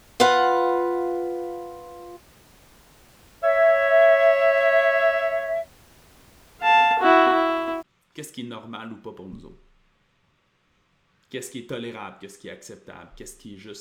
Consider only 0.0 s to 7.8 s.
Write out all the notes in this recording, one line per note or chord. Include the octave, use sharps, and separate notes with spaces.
F4 B4 F5 F#5
C#5 E5
F5 A5
E4 F#4
E4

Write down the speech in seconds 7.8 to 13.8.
qu'est-ce qui est normal ou pas pour nous autres. Qu'est-ce qui est tolérable, qu'est-ce qui est acceptable, qu'est-ce qui est juste.